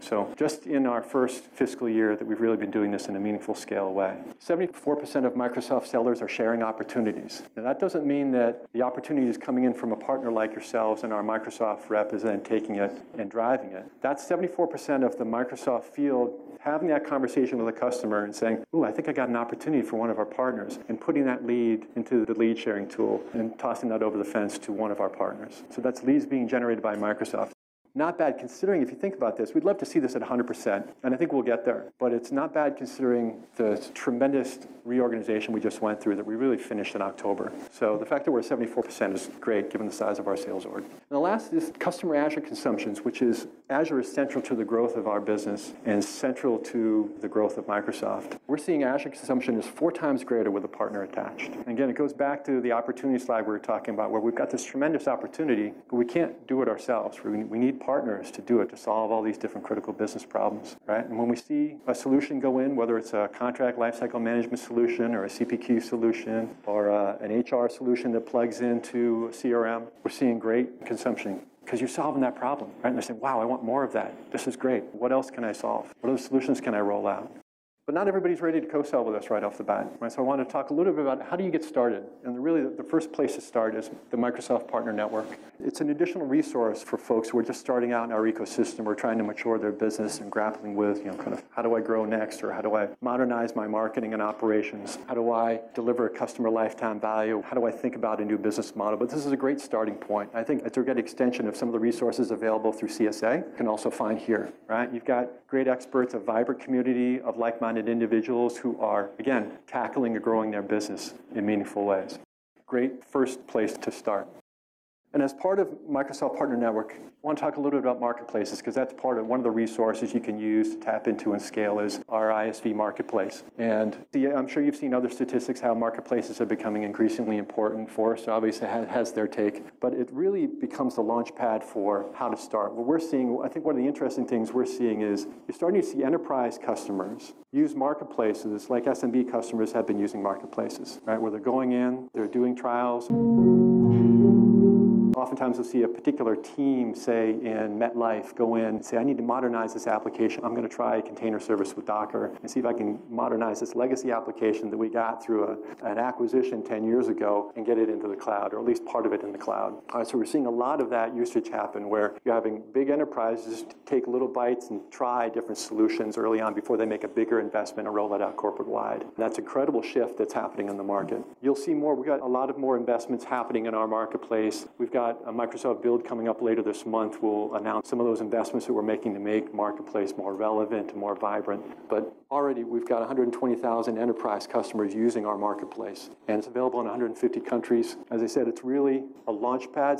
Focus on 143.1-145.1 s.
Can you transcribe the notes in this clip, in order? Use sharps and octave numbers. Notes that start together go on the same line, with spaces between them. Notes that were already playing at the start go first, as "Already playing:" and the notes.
Already playing: C#3 A#3
F#3
A#2
G3
G3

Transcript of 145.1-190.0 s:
Oftentimes, you'll see a particular team, say in MetLife, go in and say, I need to modernize this application. I'm going to try container service with Docker and see if I can modernize this legacy application that we got through a, an acquisition 10 years ago and get it into the cloud, or at least part of it in the cloud. So we're seeing a lot of that usage happen where you're having big enterprises take little bites and try different solutions early on before they make a bigger investment and roll it out corporate wide. That's a incredible shift that's happening in the market. You'll see more. We've got a lot of more investments happening in our marketplace. We've got a Microsoft Build coming up later this month. We'll announce some of those investments that we're making to make marketplace more relevant and more vibrant. But already we've got 120,000 enterprise customers using our marketplace, and it's available in 150 countries. As I said, it's really a launch pad.